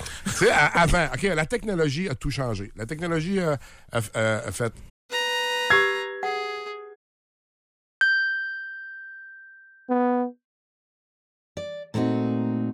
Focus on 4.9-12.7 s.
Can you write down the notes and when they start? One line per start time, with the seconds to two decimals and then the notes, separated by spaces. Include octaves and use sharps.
5.11 B4 A#5
5.70 G4 E6 G#6 C7
6.23 G#4 F#5
8.01 G6
9.89 B3
11.57 D5
11.94 A#2 A3 C4 D#4 F#4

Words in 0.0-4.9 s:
tu sais, avant, OK, la technologie a tout changé. La technologie euh, a, a- a fait